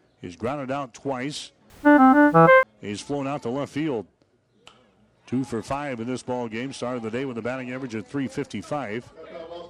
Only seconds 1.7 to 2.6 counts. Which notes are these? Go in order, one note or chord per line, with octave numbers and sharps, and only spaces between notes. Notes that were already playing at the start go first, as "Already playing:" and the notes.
D4
C4
D4
E3
C5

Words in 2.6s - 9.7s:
He's flown out to left field. Two for five in this ball game. Started the day with a batting average of 355.